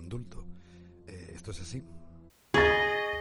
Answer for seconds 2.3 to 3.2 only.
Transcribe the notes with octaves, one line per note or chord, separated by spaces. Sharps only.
G#4 D#5 C#6 A6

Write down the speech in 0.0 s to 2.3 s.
indulto. Eh, ¿Esto es así?